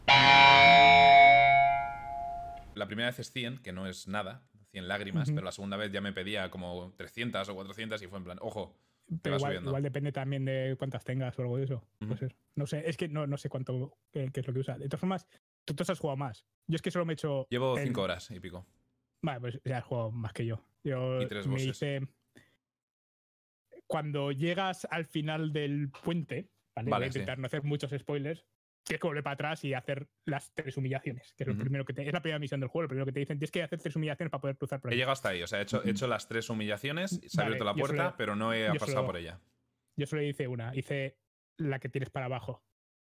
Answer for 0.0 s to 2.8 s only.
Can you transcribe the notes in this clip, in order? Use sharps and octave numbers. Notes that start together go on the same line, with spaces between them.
F5 G#5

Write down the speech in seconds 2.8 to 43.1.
La primera vez es 100, que no es nada, 100 lágrimas, pero la segunda vez ya me pedía como 300 o 400 y fue en plan, ojo, pero igual, depende también de cuántas tengas o algo de eso. No sé, es que no, no sé cuánto qué, es lo que usa. De todas formas, tú, tú has jugado más. Yo es que solo me he hecho. Llevo cinco horas y pico. Vale, pues ya has jugado más que yo. Yo y tres me hice. Cuando llegas al final del puente, ¿vale? Voy a intentar no hacer muchos spoilers tienes que volver para atrás y hacer las tres humillaciones, que es lo primero que te, es la primera misión del juego, lo primero que te dicen, tienes que hacer tres humillaciones para poder cruzar por ahí. He llegado hasta ahí, o sea, he hecho, hecho las tres humillaciones, se ha abierto la puerta, pero no he pasado por ella. Yo solo hice una, hice la que tienes para abajo.